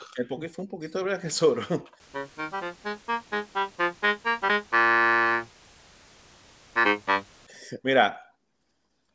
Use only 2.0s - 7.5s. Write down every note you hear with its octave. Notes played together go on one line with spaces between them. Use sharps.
C#3
D#3
G3
F3
G#3
A#3
G#3
G3
F3
G#3
A#3
G3
G#3
A#2
A#2
G#2
G2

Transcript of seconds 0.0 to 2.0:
El fue un poquito de brea que sobró.